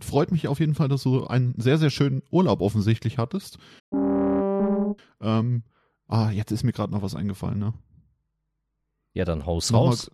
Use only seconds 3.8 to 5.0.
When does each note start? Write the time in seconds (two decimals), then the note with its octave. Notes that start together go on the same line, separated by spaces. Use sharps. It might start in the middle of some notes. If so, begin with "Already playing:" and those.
3.93 G3 C#4
4.60 G#3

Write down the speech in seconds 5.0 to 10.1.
Ähm, ah, jetzt ist mir gerade noch was eingefallen, ne? Ja, dann haus Nochmal, raus.